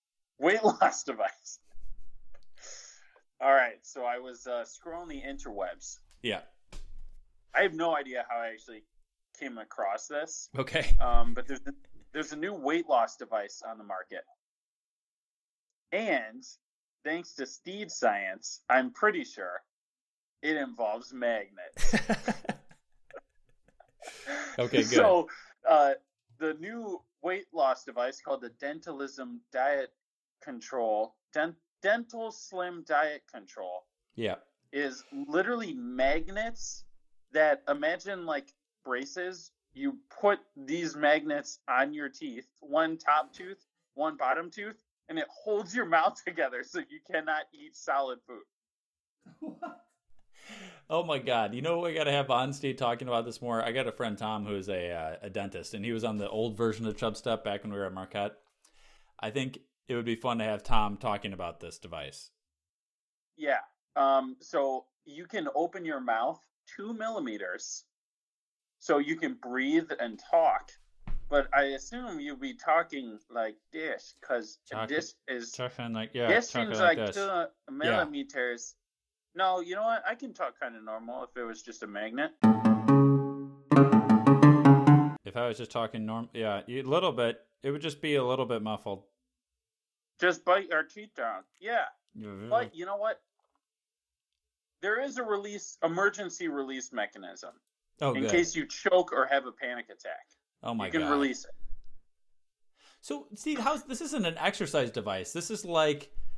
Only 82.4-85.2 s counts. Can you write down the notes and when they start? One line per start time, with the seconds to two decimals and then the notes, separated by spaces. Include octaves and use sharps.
82.44 A2
82.65 A2
82.88 C#3
83.72 D3
83.76 C#3
83.92 A2
84.09 A2
84.27 C#3
84.43 D3
84.65 C#3
84.87 D3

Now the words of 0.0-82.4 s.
Weight loss device. All right, so I was uh, scrolling the interwebs. Yeah. I have no idea how I actually came across this. Okay. Um, but there's there's a new weight loss device on the market, and thanks to Steed Science, I'm pretty sure it involves magnets. Okay, good. So uh, the new weight loss device called the Dentalism Diet Control, Dent- Dental Slim Diet Control, Yeah. is literally magnets that imagine like braces. You put these magnets on your teeth, one top tooth, one bottom tooth, and it holds your mouth together so you cannot eat solid food. Oh my God! You know what we got to have on Steve talking about this more. I got a friend Tom who is a uh, a dentist, and he was on the old version of Chub Step back when we were at Marquette. I think it would be fun to have Tom talking about this device. Yeah. Um, so you can open your mouth two millimeters so you can breathe and talk. But I assume you'll be talking like this because this is Talking like yeah, this seems like like, two millimeters. No, you know what? I can talk kind of normal if it was just a magnet.